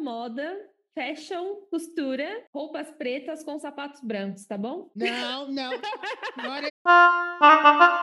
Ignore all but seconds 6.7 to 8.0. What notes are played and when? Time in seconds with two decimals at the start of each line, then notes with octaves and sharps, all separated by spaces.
6.87 F4
7.42 D4
7.49 D#4
7.64 D4
7.80 F4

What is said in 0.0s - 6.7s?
moda. Fashion, costura, roupas pretas com sapatos brancos, tá bom? Não, não. Senhora